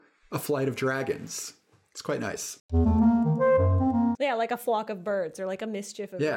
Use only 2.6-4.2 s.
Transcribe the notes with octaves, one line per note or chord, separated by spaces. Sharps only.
E2
A3
A#3
D#3
C5
F#2
C4
A#3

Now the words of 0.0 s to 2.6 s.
A flight of dragons. It's quite nice.